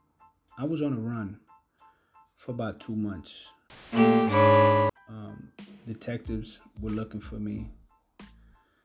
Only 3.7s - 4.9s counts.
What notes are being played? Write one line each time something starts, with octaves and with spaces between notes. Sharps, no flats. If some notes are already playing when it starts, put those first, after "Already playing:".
A#2 A3 G4
G#2 D4 C#5 B5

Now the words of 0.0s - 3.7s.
I was on a run for about two months.